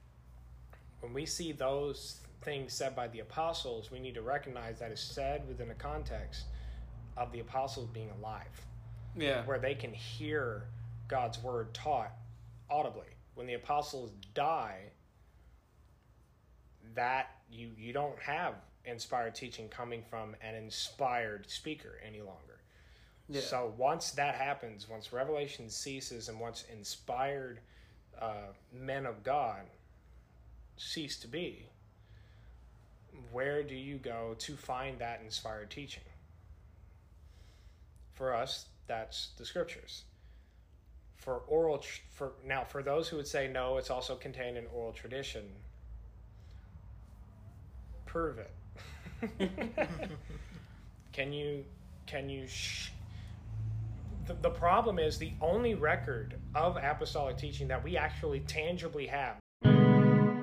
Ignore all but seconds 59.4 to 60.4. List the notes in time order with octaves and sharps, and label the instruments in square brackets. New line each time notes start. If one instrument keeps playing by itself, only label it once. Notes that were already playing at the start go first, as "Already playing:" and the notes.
[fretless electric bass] B2 D3 G3 [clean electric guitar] G#3 [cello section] B3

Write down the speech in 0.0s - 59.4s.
When we see those things said by the apostles, we need to recognize that it's said within a context of the apostles being alive, Yeah. where they can hear God's word taught audibly. When the apostles die, that you you don't have inspired teaching coming from an inspired speaker any longer. Yeah. So once that happens, once revelation ceases, and once inspired uh, men of God cease to be, where do you go to find that inspired teaching? For us, that's the scriptures. For oral, tr- for now, for those who would say no, it's also contained in oral tradition. Prove it. can you? Can you? Sh- the, the problem is the only record of apostolic teaching that we actually tangibly have